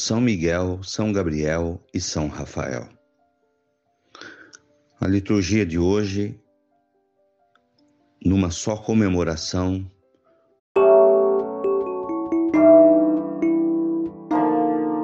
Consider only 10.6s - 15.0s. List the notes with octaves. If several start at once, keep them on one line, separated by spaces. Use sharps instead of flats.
B2 F#3 A3 C#4 G4
G4
F#4
E4
E4
G2 E3 G3 D#4
E4
D3 F3 A#3 D#4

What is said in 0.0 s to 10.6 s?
São Miguel, São Gabriel e São Rafael. A liturgia de hoje, numa só comemoração,